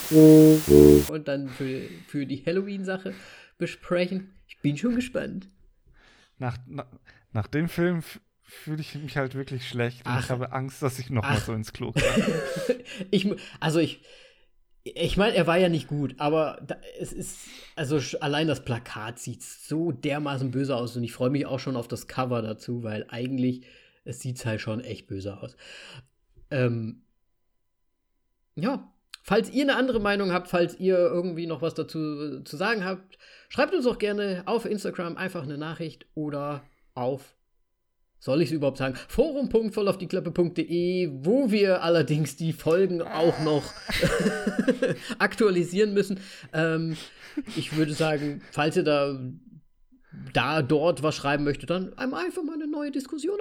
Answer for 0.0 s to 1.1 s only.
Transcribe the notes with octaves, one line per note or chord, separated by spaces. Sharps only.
D#3
D2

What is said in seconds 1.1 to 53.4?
uns dann für, für die Halloween-Sache besprechen. Ich bin schon gespannt. Nach, na, nach dem Film fühle ich mich halt wirklich schlecht und Ach. ich habe Angst, dass ich nochmal Ach. so ins Klo komme. Ich, also ich, ich meine, er war ja nicht gut, aber da, es ist, also allein das Plakat sieht so dermaßen böse aus und ich freue mich auch schon auf das Cover dazu, weil eigentlich, es sieht halt schon echt böse aus. Ähm, ja, falls ihr eine andere Meinung habt, falls ihr irgendwie noch was dazu zu sagen habt, schreibt uns doch gerne auf Instagram einfach eine Nachricht oder auf soll ich es überhaupt sagen? Forum.vollaufdieklappe.de, wo wir allerdings die Folgen auch noch aktualisieren müssen. Ähm, ich würde sagen, falls ihr da, da dort was schreiben möchtet, dann einmal einfach mal eine neue Diskussion